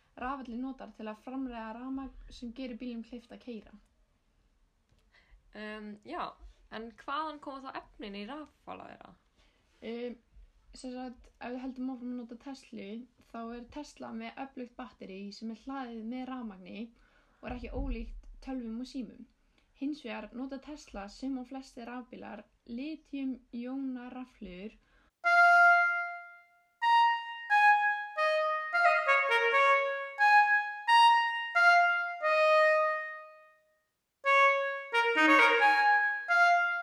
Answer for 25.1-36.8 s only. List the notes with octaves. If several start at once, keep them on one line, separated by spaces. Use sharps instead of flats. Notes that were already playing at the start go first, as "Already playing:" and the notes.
F5
A#5
G#5
D#5
F5
D#5
C#5
A#4
C#5
G#5
A#5
F5
D#5
C#5
A#4
D#4
C#5
A#4
G#5
F5